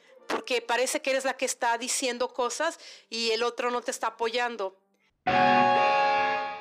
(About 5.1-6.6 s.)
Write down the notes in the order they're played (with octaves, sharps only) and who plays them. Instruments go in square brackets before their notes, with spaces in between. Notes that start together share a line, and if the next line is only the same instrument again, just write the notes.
[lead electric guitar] C#2 B2 [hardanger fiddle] C#5 G#5 [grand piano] F#5
[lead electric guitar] A4 D#5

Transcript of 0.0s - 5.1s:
porque parece que eres la que está diciendo cosas y el otro no te está apoyando.